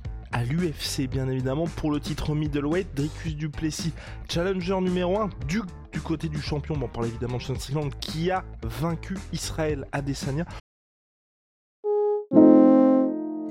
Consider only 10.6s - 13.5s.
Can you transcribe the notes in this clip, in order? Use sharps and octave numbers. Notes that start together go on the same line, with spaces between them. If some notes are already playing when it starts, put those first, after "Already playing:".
G#4
F3 A3 C4 D#4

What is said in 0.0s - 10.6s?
à l'UFC bien évidemment pour le titre middleweight Dricus Duplessis challenger numéro 1 du, du côté du champion on parle évidemment de Sean Strickland qui a vaincu Israël Adesanya